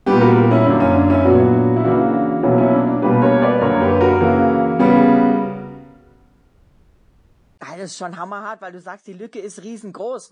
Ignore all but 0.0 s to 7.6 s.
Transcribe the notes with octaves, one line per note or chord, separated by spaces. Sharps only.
A#2 G3 B3 G4 B4
F#4 A#4
C#4 E4
F#2 D3 A#3 D4
C#4
D4
C#4 E4
A#2 F#3 B3 D4 F#4
E4
C#3 E3 A#3 D4 F#4
B2 F#3 A#3 C#4 E4
C#4 E4
D4
D4
B2 G3 A#3 G4 B4
A#4 C#5
B4 D5
F#2 D3 A#3 A#4 C#5
G4 B4
B4
F#4 A#4
C#3 E3 A#3
C#3 G3 B3